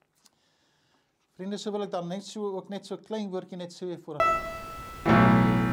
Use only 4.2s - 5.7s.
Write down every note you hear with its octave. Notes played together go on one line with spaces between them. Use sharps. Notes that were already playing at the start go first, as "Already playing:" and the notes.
Already playing: E5
B1 A2 E3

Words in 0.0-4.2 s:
Vriende, so wil ek dan net so ook net so klein woordjie net sê voor